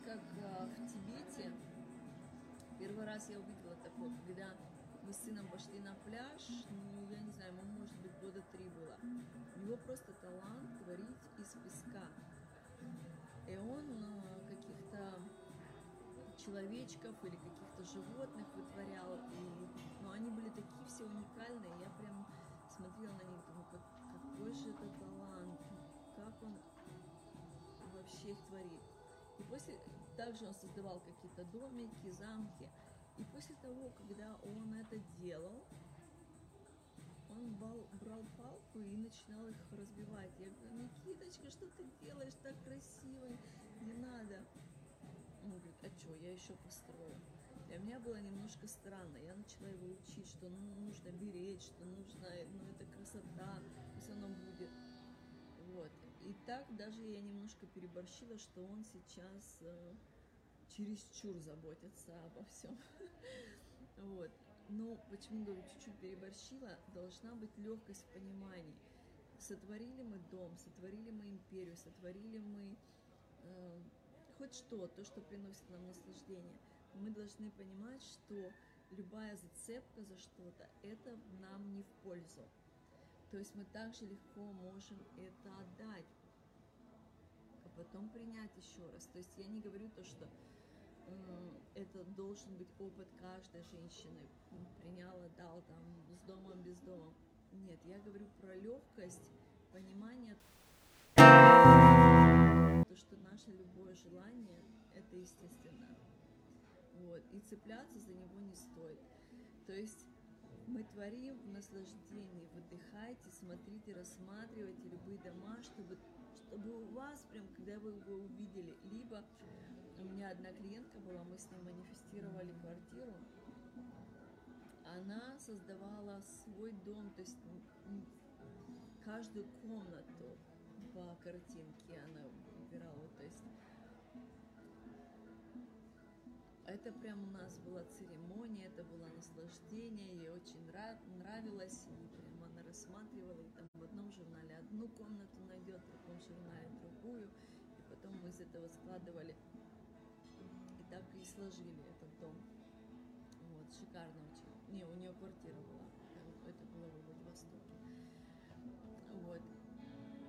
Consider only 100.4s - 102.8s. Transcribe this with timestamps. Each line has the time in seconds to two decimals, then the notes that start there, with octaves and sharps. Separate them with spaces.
101.18 C#3 E3 A#3 C4 A#5
101.65 E2 C3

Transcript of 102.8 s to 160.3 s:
то, что наше любое желание– это естественно. Вот. И цепляться за него не стоит. То есть мы творим в наслаждении, выдыхайте, смотрите, рассматривайте любые дома, чтобы, чтобы у вас, прям, когда вы его увидели, либо у меня одна клиентка была, мы с ней манифестировали квартиру, она создавала свой дом, то есть каждую комнату по картинке она выбирала, то есть это прям у нас была церемония, это было наслаждение, ей очень нравилось, прям она рассматривала, и там в одном журнале одну комнату найдет, в другом журнале другую, и потом мы из этого складывали, и так и сложили этот дом. Вот, шикарно очень. Не, у нее квартира была, это было в Владивостоке. Вот.